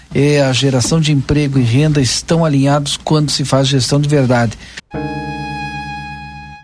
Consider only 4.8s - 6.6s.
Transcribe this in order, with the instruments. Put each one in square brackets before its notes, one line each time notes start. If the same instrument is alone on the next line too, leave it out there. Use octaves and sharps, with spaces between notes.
[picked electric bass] C#2 D3 D#3 [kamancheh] G#5